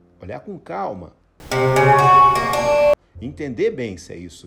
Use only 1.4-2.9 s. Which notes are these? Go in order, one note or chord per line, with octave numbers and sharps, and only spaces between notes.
C3
C#3
F#4
A#3
D4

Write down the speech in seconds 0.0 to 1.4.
olhar com calma,